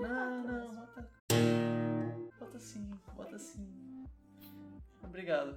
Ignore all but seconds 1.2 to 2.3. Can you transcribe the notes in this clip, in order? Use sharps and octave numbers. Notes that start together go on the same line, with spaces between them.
A#2 D#3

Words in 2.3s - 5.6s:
bota sim, bota sim. Obrigado,